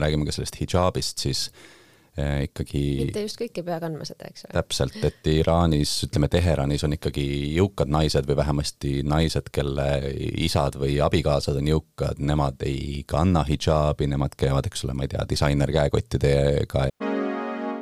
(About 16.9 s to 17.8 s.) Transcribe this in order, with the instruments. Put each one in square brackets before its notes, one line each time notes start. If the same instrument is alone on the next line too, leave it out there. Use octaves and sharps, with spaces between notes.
[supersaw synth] G#3 A#3 C#4 F#4 G#4 D#5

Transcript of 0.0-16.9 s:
räägime ka sellest hidžaabist, siis Äh, ikkagi mitte just kõik ei pea kandma seda, eks ole. täpselt, et Iraanis, ütleme Teheranis on ikkagi jõukad naised või vähemasti naised, kelle isad või abikaasad on jõukad, nemad ei kanna hidžaabi, nemad käivad, eks ole, ma ei tea, disainerkäekottidega